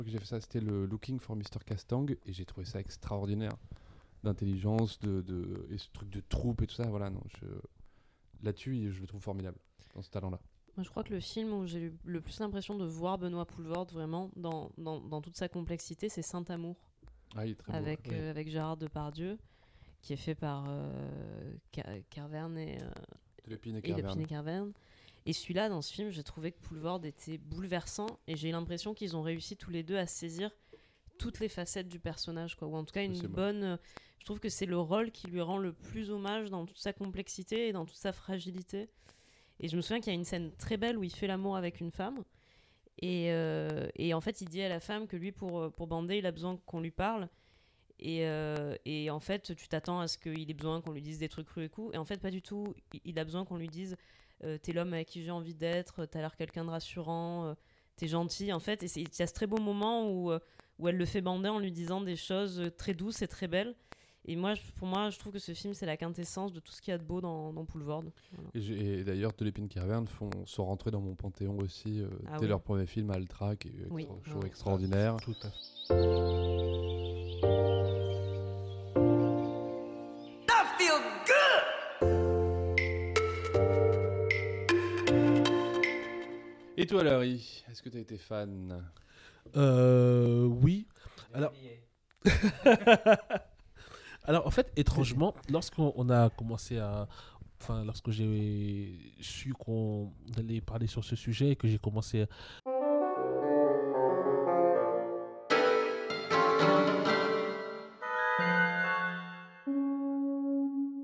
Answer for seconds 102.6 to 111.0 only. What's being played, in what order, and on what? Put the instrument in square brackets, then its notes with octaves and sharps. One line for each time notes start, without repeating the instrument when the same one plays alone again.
[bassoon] C4
D4
F#4
C2
D3
C#3
C3
F#3
C#3
F3
A#2
[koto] B3 E4 G4 A4 A#4 G#5
F5
C#4 F4 G4 A4
F#3 G3 C#4 D4
G#3
G3 A3 G4 F5
[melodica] A4 B4 D#5
[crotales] F6 F#6 G#6
[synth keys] F3 F#6 C7 [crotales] G6 F7
[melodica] F#4 A4 A5
[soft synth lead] C#4